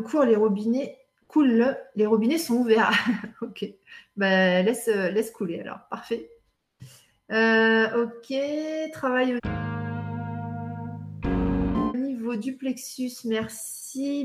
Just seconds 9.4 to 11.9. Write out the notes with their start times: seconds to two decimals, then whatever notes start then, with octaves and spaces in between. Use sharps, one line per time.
9.45 D#2 G#2 A#3
11.24 D1 G#1 C#2 F#2 B2 A#3
11.75 A#1 A3 C6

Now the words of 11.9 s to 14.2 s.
niveau du plexus. Merci